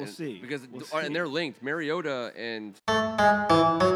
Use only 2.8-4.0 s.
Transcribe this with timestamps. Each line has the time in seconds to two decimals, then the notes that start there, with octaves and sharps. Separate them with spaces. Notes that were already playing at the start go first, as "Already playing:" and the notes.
2.88 A3
3.19 G#3
3.50 E3
3.80 F#3